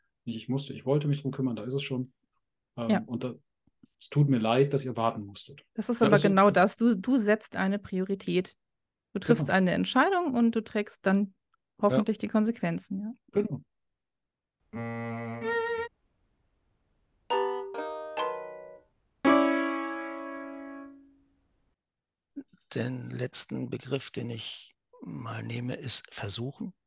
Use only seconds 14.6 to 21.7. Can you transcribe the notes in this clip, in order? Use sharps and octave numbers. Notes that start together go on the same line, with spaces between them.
A#2
A#4
B3 G4 A5 A#5
A#3 D#4
D#3 F#3 B4 A5 C6
C#4 E4 D5